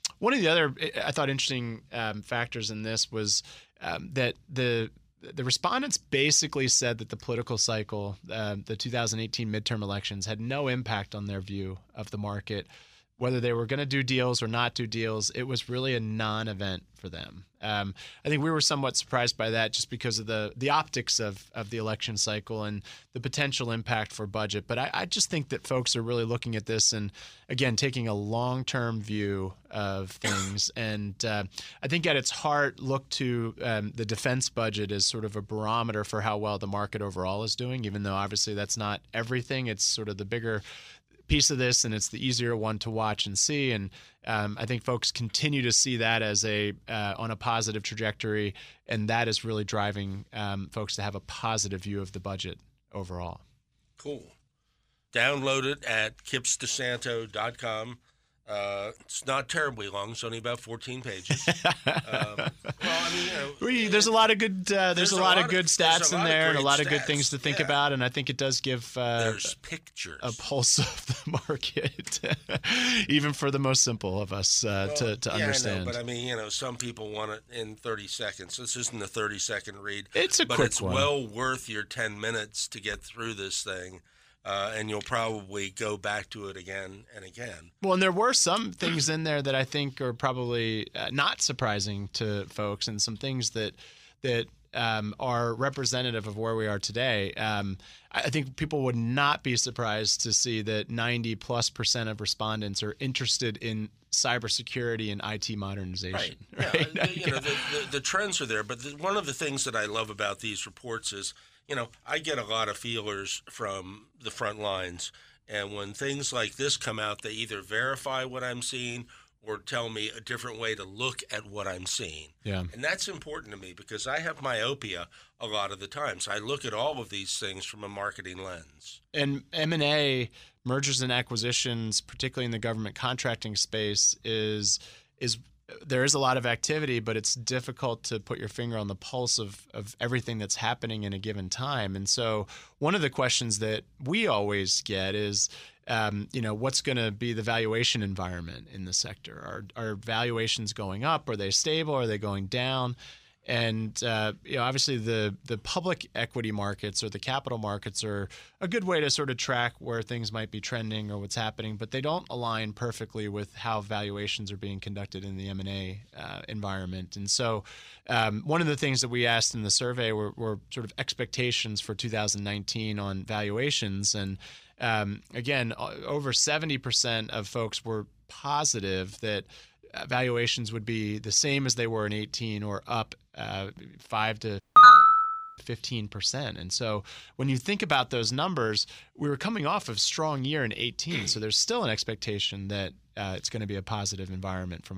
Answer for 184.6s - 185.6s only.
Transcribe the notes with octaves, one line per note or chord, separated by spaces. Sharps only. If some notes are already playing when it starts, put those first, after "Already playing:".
D#6
F#6
E6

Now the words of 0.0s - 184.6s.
one of the other I thought interesting um, factors in this was um, that the the respondents basically said that the political cycle, uh, the 2018 midterm elections, had no impact on their view of the market whether they were going to do deals or not do deals, it was really a non-event for them. Um, I think we were somewhat surprised by that, just because of the the optics of of the election cycle and the potential impact for budget. But I, I just think that folks are really looking at this and again taking a long term view of things. And uh, I think at its heart, look to um, the defense budget as sort of a barometer for how well the market overall is doing. Even though obviously that's not everything, it's sort of the bigger piece of this, and it's the easier one to watch and see. And um, I think folks continue to see that as a uh, on a positive trajectory, and that is really driving um, folks to have a positive view of the budget overall. Cool. Download it at kippsdesanto.com. Uh, it's not terribly long. It's only about 14 pages. um, well, I mean, you know, we, there's a lot of good. Uh, there's, there's, a, lot, lot of good stats in there, and a lot of good things to think yeah. about. And I think it does give uh, there's pictures a pulse of the market, even for the most simple of us uh, well, to, to yeah, understand. I know, but I mean, you know, some people want it in 30 seconds. This isn't a 30 second read. It's a but quick it's one. well worth your 10 minutes to get through this thing uh, and you'll probably go back to it again and again. Well, and there were some things in there that I think are probably uh, not surprising to folks, and some things that that um, are representative of where we are today. Um, I think people would not be surprised to see that 90 plus percent of respondents are interested in cybersecurity and IT modernization. Right. right? Yeah, you know, the, the, the, trends are there, but the, one of the things that I love about these reports is– you know, I get a lot of feelers from the front lines. And when things like this come out, they either verify what I'm seeing or tell me a different way to look at what I'm seeing. Yeah. And that's important to me because I have myopia a lot of the times. I look at all of these things from a marketing lens. And M&A, mergers and acquisitions, particularly in the government contracting space is is there is a lot of activity, but it's difficult to put your finger on the pulse of, of everything that's happening in a given time. And so, one of the questions that we always get is, um, you know, what's going to be the valuation environment in the sector? Are, are valuations going up? Are they stable? Are they going down? And uh, you know, obviously, the the public equity markets or the capital markets are a good way to sort of track where things might be trending or what's happening, but they don't align perfectly with how valuations are being conducted in the M and A uh, environment. And so, um, one of the things that we asked in the survey were, were sort of expectations for 2019 on valuations, and um, again, over 70% of folks were positive that valuations would be the same as they were in 18 or up uh, 5 to